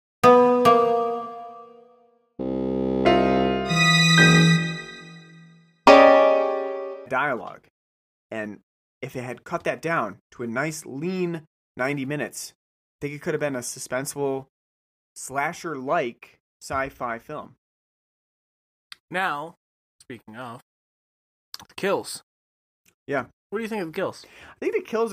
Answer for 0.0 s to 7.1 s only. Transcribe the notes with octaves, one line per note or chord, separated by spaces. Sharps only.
B3
A#3
C2
D#4 F4 E5
E3 D#6 B6
F#1 G6
C#4 G4 G#4 D5 D#5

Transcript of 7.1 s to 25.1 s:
dialogue. And if it had cut that down to a nice, lean ninety minutes, I think it could have been a suspenseful slasher-like sci-fi film. Now, speaking of the kills, Yeah. What do you think of the kills? I think the kills